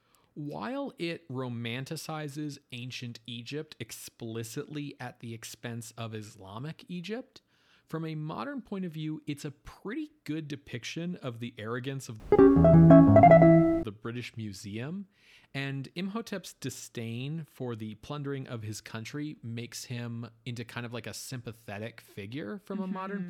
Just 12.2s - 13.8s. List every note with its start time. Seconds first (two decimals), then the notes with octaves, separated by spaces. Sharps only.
12.32 G#4
12.39 C#4 G4
12.56 E2
12.64 E5
12.73 E3
12.90 C#4 E5
13.07 G#2
13.16 E5
13.23 E3 F5
13.31 E5
13.42 E4 E5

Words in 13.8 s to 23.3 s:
the British Museum, and Imhotep's disdain for the plundering of his country makes him into kind of like a sympathetic figure from a modern mm-hmm.